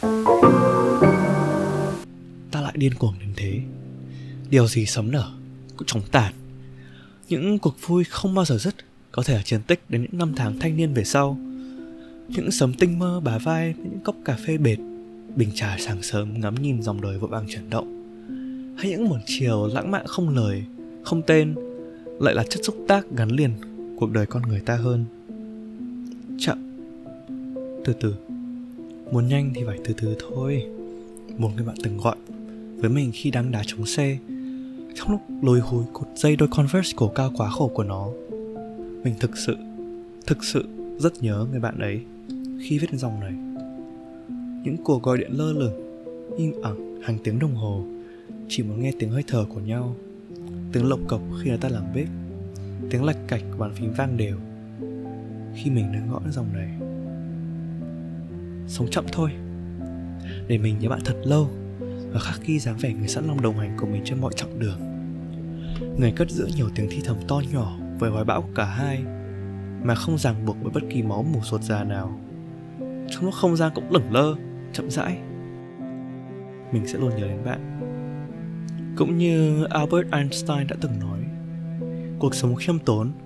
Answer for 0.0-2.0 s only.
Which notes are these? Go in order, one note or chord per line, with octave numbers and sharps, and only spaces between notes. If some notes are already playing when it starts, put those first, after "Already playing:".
A3
F4 A#4 C#5 F5 B5
A1 B2 F#3 A#4 C5 D6
G1 F#3 D#4 G4 D5 C#7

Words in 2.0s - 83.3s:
Ta lại điên cuồng đến thế? Điều gì sấm nở Cũng chóng tàn. Những cuộc vui không bao giờ dứt, Có thể là chiến tích đến những năm tháng thanh niên về sau. Những sấm tinh mơ bà vai Những cốc cà phê bệt, Bình trà sáng sớm ngắm nhìn dòng đời vội vàng chuyển động. Hay những buổi chiều lãng mạn không lời, Không tên, Lại là chất xúc tác gắn liền Cuộc đời con người ta hơn. Chậm. Từ từ. Muốn nhanh thì phải từ từ thôi. Một người bạn từng gọi Với mình khi đang đá chống xe Trong lúc lôi hồi cột dây đôi Converse cổ cao quá khổ của nó, Mình thực sự Thực sự rất nhớ người bạn ấy Khi viết dòng này. Những cuộc gọi điện lơ lửng Im ẳng hàng tiếng đồng hồ, Chỉ muốn nghe tiếng hơi thở của nhau. Tiếng lộc cộc khi người ta làm bếp, Tiếng lạch cạch của bàn phím vang đều Khi mình đang gõ dòng này sống chậm thôi. Để mình nhớ bạn thật lâu và khắc ghi dáng vẻ người sẵn lòng đồng hành của mình trên mọi chặng đường. Người cất giữ nhiều tiếng thi thầm to nhỏ với hoài bão của cả hai mà không ràng buộc bởi bất kỳ máu mù ruột già nào. Trong lúc không gian cũng lửng lơ, chậm rãi, mình sẽ luôn nhớ đến bạn. Cũng như albert einstein đã từng nói, cuộc sống khiêm tốn